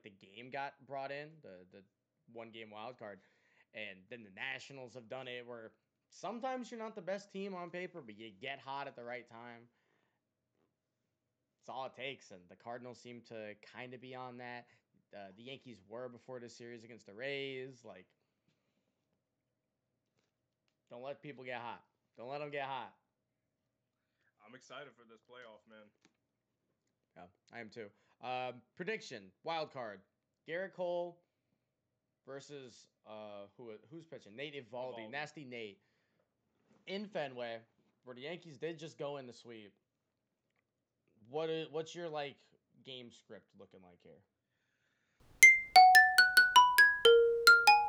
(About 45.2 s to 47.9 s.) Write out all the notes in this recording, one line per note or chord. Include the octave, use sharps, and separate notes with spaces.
C7
F#5
A6
F#6
F#6
B5
G#6
A#4
F6
G#5